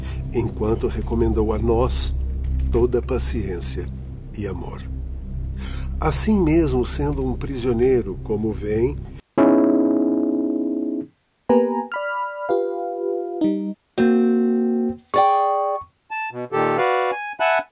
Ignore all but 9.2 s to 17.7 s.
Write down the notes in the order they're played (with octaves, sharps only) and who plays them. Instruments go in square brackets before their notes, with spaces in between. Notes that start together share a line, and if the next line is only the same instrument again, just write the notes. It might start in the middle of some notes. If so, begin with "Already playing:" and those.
[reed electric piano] B3 C#4 D#4 E4 G#4
[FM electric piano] A#3 B3 G4 B4 G#5 A#5
D5 B5 F6
F4 G4 B4 F5
G3 D#4
[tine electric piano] A#3 F#4 [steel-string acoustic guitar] C4
[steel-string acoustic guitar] G#4 D5 G5 [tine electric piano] C#6
[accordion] A5
B2
A#2 D#3 G4 A4
F#4 B4 D5 F5
G#5
E5 F#5 G#5 A5 B5 F#6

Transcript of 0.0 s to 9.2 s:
enquanto recomendou a nós toda paciência e amor. Assim mesmo, sendo um prisioneiro como vem,